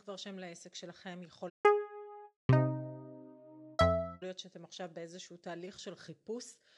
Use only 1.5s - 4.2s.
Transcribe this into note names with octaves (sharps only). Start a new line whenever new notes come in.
G#4
C3 D#4
F2 E5